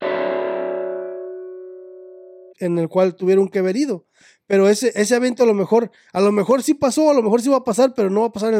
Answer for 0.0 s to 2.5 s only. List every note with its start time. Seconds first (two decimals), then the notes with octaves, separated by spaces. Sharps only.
0.02 F#4 C#5 D5 E5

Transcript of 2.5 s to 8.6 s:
en el cual tuvieron que haber ido. Pero ese, ese evento a lo mejor, a lo mejor sí pasó, a lo mejor sí va a pasar, pero no va a pasar en